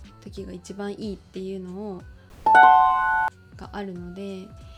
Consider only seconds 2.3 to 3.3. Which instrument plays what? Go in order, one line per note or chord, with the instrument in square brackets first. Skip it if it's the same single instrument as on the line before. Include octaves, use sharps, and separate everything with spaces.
[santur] A5
F#5
C6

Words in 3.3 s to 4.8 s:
があるので